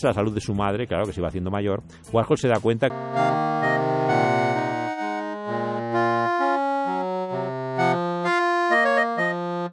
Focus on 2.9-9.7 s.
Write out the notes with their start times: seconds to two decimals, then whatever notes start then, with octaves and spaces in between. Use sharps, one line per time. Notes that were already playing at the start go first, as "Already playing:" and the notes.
Already playing: C3 A#3
3.15 D#3 F5
3.62 C3 D#5
4.08 A#2 F#5
4.55 D#4
5.01 G#3
5.47 A#2
5.94 F4
6.40 C#4
6.86 F#3
7.32 C3
7.78 F3 F#5
8.24 F4 F5
8.70 A#3 D#5
8.85 C#5
8.97 D#5
9.17 F3 D#5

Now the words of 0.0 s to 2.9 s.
la salud de su madre, claro que se iba haciendo mayor, Warhol se da cuenta